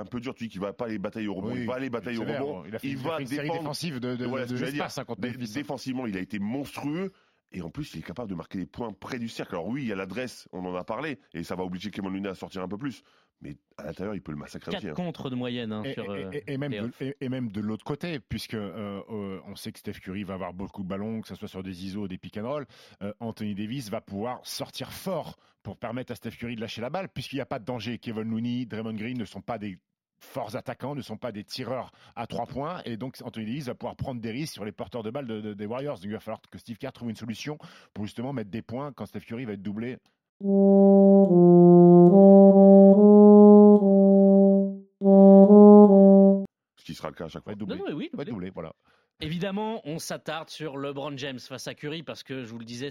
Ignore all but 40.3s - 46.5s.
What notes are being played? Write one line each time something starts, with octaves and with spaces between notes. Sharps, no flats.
G3
F3
G3
G3
G#3
G3
G3
G#3
G3